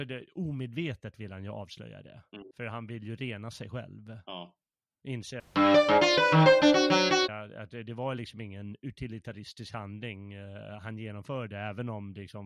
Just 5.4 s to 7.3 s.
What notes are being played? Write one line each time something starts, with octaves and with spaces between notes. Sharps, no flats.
G2
D5
G#2
F4
B4
D#3
C5
D4
F#4
F#3
F#4